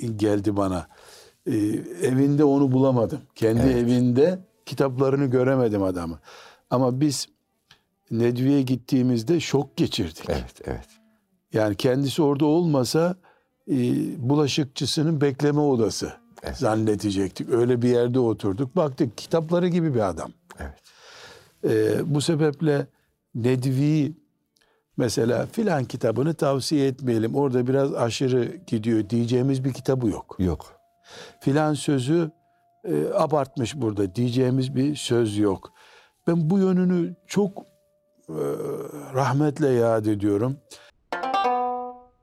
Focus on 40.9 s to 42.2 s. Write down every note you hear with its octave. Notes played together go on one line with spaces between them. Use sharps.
F3
C4
G4
B3